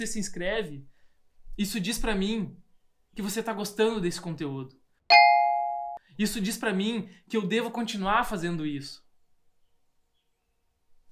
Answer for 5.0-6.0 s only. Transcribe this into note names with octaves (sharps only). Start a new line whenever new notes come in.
F5 G#5 C7